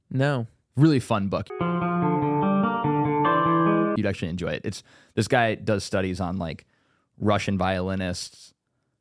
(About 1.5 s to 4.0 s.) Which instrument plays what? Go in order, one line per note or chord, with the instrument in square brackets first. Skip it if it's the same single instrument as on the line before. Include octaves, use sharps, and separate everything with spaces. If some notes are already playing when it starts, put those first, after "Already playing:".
Already playing: [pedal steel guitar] F#4 G#4
F3
F3
D3
D3
G3
A#3
D3
D3
E3 C5 D5
E3
G#3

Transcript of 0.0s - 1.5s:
No. really fun book.